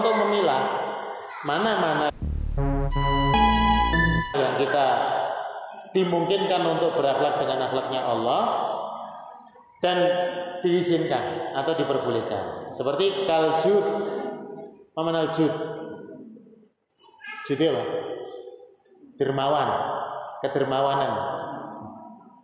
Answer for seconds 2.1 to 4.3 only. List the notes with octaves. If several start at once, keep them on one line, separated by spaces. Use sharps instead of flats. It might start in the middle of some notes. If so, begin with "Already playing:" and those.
D1
C#3
C#3 B5
A#1 A3 G#5
E3 A6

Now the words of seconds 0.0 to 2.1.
untuk memilah mana-mana